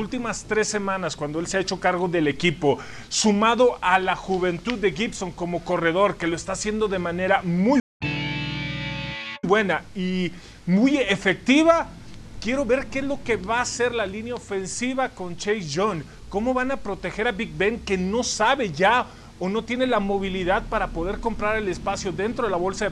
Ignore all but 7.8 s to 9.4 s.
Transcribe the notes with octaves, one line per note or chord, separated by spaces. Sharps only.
B1 D3 E3 C#5 A5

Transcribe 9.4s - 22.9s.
buena y muy efectiva. Quiero ver qué es lo que va a hacer la línea ofensiva con Chase Young. ¿Cómo van a proteger a Big Ben que no sabe ya o no tiene la movilidad para poder comprar el espacio dentro de la bolsa de